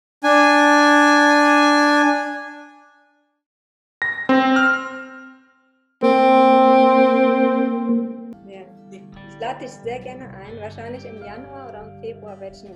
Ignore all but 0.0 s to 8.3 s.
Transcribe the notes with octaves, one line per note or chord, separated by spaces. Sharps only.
D4 G#5
A#6
C4
F6
A#3 C4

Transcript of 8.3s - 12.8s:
Ja. Ich lade dich sehr gerne ein, wahrscheinlich im Januar oder im Februar werde ich einen